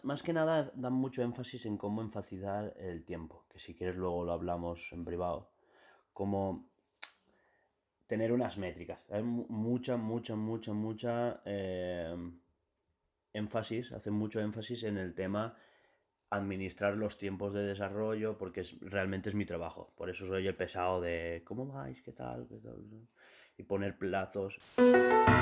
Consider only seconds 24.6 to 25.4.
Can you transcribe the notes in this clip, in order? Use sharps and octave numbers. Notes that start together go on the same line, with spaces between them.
B3
F#4
A4
B1